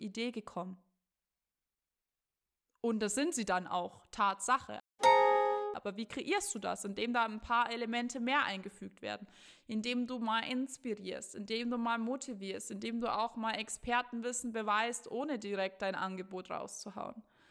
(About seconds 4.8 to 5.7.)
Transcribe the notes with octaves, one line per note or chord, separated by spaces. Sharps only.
G#4 C5 A5 A#5 C#7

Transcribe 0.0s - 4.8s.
Idee gekommen? Und das sind sie dann auch, Tatsache.